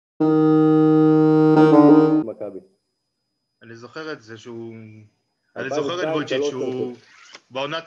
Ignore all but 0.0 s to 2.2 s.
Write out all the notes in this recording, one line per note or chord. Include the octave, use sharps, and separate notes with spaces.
D#3
D#3
D3
D#3